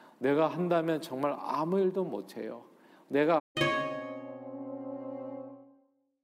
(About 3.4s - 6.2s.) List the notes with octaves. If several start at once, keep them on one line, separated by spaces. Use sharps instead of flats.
B2 C4 C#4 C#5 D#5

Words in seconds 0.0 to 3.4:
내가 한다면 정말 아무 일도 못 해요. 내가